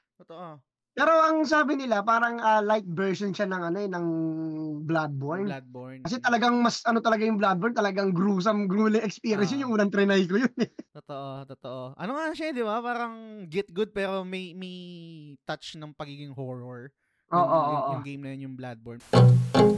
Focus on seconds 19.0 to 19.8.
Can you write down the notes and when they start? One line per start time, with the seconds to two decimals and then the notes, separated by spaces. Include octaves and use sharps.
19.14 B1 B2 G3 B3
19.55 C3 D#3 G#3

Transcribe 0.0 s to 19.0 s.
Totoo. Pero ang sabi nila, parang uh, light version siya ng ano eh, ng Bloodborne. Bloodborne. Kasi talagang mas ano talaga yung Bloodborne, talagang gruesome, grueling experience uh, yun. Yung unang trinay ko yun eh. Totoo, totoo. Ano nga siya, di ba? Parang get good pero may may touch ng pagiging horror. Oo, oh, yung, oh, yung, game na yun, yung Bloodborne.